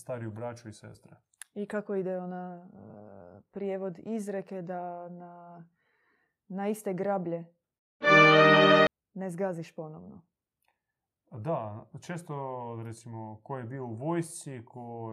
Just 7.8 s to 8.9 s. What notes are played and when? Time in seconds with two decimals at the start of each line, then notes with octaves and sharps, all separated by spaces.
8.04 D#3 G3 D4 D5
8.33 D#5